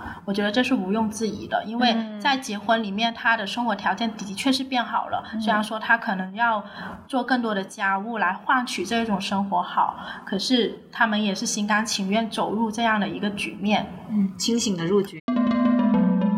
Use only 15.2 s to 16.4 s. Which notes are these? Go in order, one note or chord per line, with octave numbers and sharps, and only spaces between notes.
B3
A3
A3
B3
A3
G#3
F#3
G#3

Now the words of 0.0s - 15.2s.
我觉得这是毋庸置疑的，因为在结婚里面，他的生活条件的确是变好了。虽然说他可能要做更多的家务来换取这种生活好，可是他们也是心甘情愿走入这样的一个局面。嗯，清醒的入局。